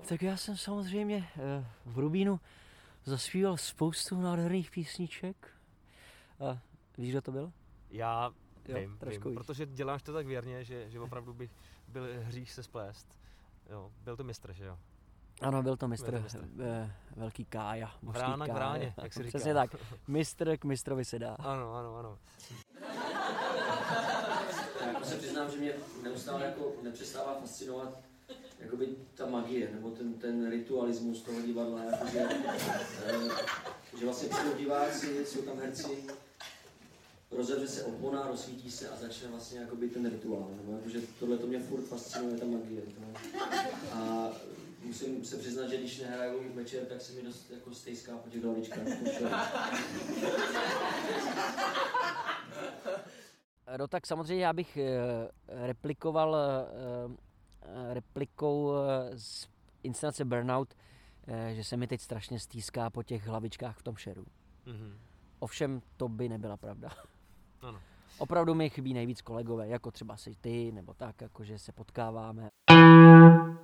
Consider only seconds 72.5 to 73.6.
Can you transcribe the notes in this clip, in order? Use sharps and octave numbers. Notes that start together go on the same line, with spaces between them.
E3